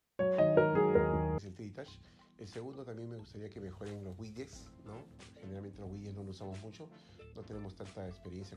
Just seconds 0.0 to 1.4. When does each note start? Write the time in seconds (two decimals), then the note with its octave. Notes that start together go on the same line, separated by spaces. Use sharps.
0.19 F#3 C#5
0.38 D#3 D#5
0.57 D#3 A#4
0.75 F#3 G#4
0.95 D#2 A#4
1.13 D#2